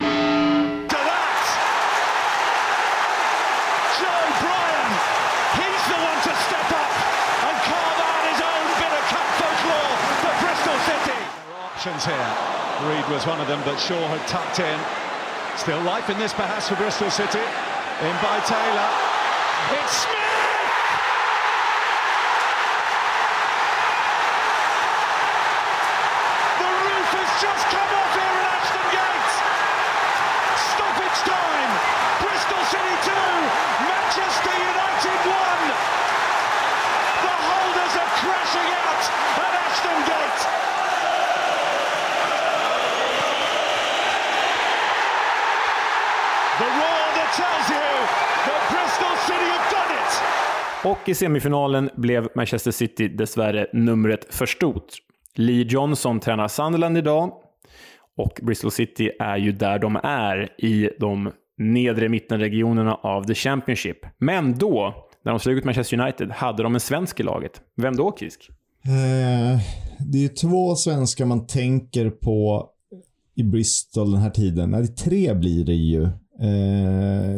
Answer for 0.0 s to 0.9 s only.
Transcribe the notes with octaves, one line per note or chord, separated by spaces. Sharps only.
D4 G#4 E5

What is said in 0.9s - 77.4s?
to that! Joe Bryan, he's the one to step up and carve out his own bit of cup folklore for Bristol City. Options here. Reed was one of them, but Shaw had tucked in. Still life in this perhaps for Bristol City. In by Taylor. It's Smith! Och i semifinalen blev Manchester City dessvärre numret för stort. Lee Johnson tränar Sunderland idag och Bristol City är ju där de är i de nedre mittenregionerna av The Championship. Men då, när de slog ut Manchester United, hade de en svensk i laget. Vem då, Kisk? Eh, det är ju två svenskar man tänker på i Bristol den här tiden. Nej, tre blir det ju. Eh,